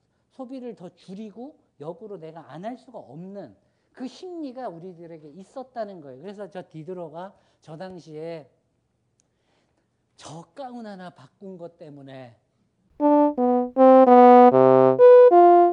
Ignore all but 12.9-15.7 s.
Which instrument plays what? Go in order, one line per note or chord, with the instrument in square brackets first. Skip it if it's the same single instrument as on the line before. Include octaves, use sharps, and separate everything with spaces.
[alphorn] D4
B3
C4
B3
C3
B4
F4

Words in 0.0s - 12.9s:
소비를 더 줄이고 역으로 내가 안 할 수가 없는 그 심리가 우리들에게 있었다는 거예요. 그래서 저 디드로가 저 당시에 저 가운 하나 바꾼 것 때문에